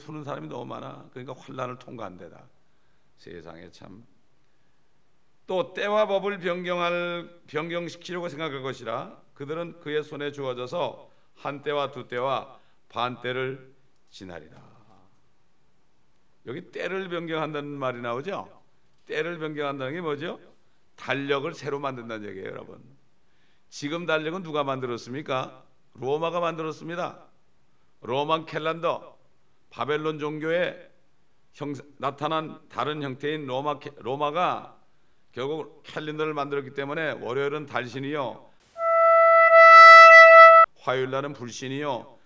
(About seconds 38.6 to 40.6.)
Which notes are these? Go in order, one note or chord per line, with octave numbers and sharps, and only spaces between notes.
E5
E5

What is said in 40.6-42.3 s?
화요일 날은 불신이요,